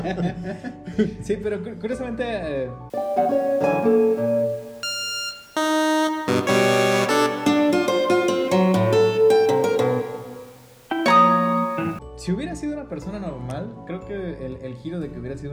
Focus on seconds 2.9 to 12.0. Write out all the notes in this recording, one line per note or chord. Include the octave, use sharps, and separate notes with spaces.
D5 G5
E2 G3 F#5
C#4 C#5
F#2 D3 E3 C#4 G4 G#5
A#3 A4
A#2
F6
D#4
G2 B2
B2 G3 C#5
D4 A4
D4
F4
C5
F4
C4
F#3
A2
A4
G5
C3
A#4
B2
E4 G5
F3 A#3 C#5 A#5 D#6
F#2 A2 E3